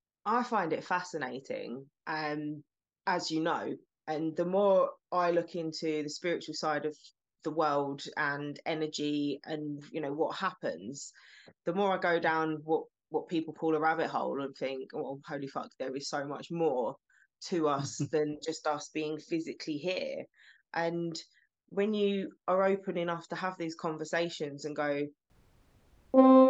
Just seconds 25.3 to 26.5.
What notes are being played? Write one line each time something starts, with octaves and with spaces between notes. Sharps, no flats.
C4